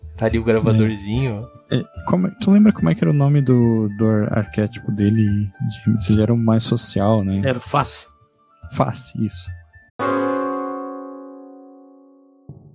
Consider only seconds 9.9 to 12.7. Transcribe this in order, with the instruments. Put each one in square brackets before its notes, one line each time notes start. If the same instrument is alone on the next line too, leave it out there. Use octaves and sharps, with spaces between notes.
[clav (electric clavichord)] B3 C#4 F#4 G#4 C5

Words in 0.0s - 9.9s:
Tá ali o gravadorzinho. É. É, como, tu lembra como é que era o nome do, do arquétipo dele? De, ele era o mais social, né? Era o Face. Face, isso.